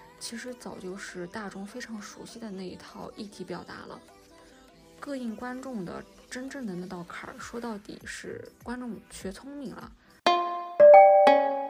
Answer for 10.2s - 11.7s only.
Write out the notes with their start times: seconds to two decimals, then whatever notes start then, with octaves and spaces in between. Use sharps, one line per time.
10.26 F4
10.80 D5
10.94 G5
11.27 C#4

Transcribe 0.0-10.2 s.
其实早就是大众非常熟悉的那一套议题表达了。膈应观众的真正的那道坎儿，说到底是观众学聪明了。